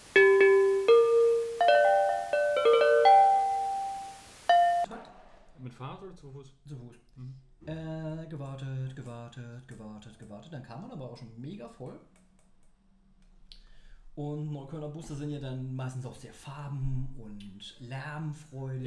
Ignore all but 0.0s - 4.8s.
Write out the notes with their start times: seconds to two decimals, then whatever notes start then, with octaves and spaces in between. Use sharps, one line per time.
0.16 G4
0.41 G4
0.88 A#4
1.61 F5
1.68 D5
1.75 F5
1.85 G5
2.09 F5
2.33 D5
2.57 C5
2.65 A#4
2.73 C5
2.81 D5
3.05 G5
4.49 F5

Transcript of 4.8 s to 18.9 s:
Takt. Mit Fahrrad oder zu Fuß? Zu Fuß. Mhm. Äh, gewartet, gewartet, gewartet, gewartet. Dann kam man aber auch schon mega voll. Und Neuköllner Busse sind ja dann meistens auch sehr farben- und lärmfreudig.